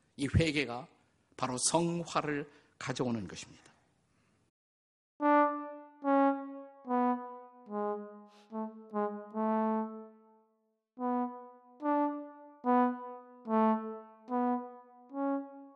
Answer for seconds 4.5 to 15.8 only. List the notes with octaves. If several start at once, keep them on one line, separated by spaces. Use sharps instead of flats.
D4
C#4
B3
G#3
A3
G#3
A3
B3
D4
B3
A3
B3
C#4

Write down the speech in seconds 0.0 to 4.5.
이 회개가 바로 성화를 가져오는 것입니다.